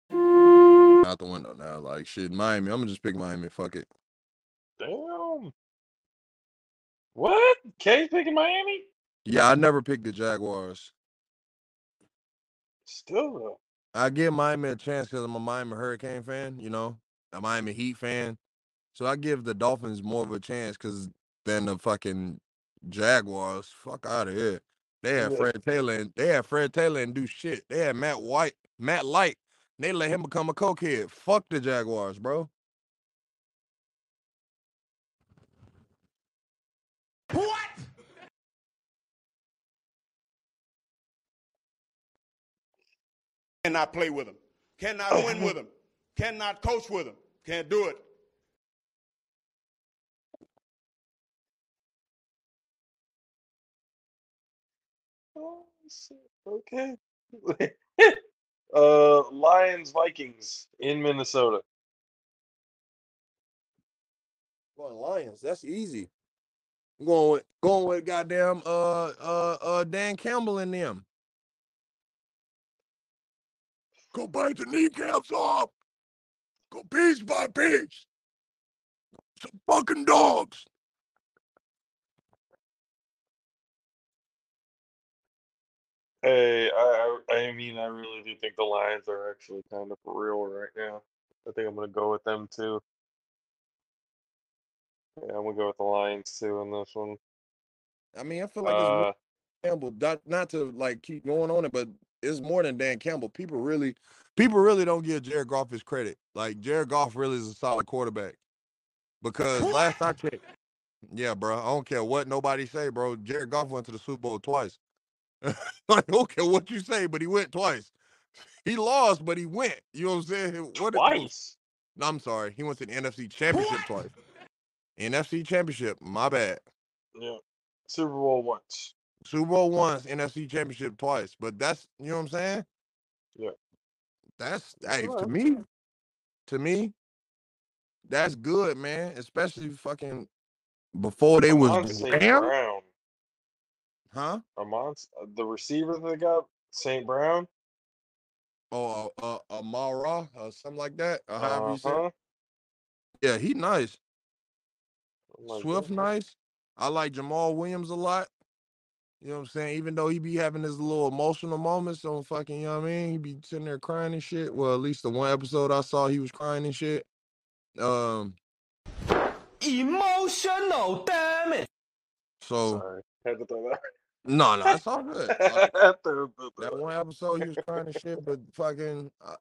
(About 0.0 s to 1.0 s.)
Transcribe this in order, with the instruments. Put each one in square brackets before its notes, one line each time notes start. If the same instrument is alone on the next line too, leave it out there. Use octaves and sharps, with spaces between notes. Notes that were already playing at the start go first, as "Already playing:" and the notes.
[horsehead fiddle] F4